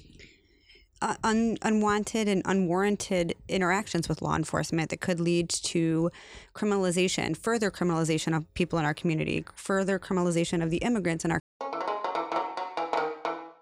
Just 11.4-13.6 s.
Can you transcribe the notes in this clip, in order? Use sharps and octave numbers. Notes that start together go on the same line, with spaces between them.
C#4
E3
F#3
G#3
F#3
E3
E3
F#3
F#3
E3
E3
D#3
E3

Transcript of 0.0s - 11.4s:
un- unwanted and unwarranted interactions with law enforcement that could lead to criminalization, further criminalization of people in our community, further criminalization of the immigrants in our